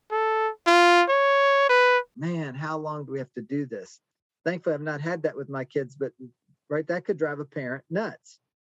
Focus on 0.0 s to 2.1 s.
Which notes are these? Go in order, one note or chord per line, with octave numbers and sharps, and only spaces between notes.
A4
F4
C#5
B4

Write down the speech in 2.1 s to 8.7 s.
Man, how long do we have to do this? Thankfully, I've not had that with my kids, but right, that could drive a parent nuts